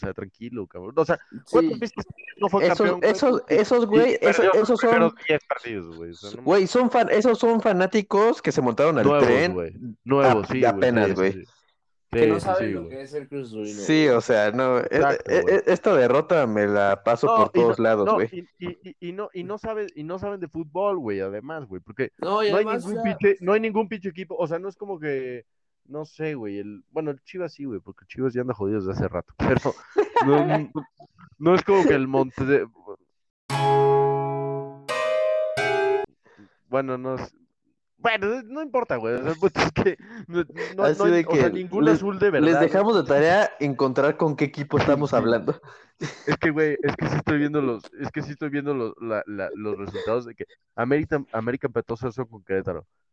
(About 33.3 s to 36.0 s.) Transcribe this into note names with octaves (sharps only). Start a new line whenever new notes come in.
C#3 E4 A4 G#5
B4 C5 D5 D#5
E4 G4 G#4 F#5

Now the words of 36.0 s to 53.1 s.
bueno, no es, bueno, no importa, güey, es que no, no- Así no hay- de o sea, que ningún les- azul de verdad. Les dejamos de tarea encontrar con qué equipo estamos hablando. Es que, güey, es que sí estoy viendo los, es que sí estoy viendo los, la- la- los resultados de que América, América empató 0 con Querétaro.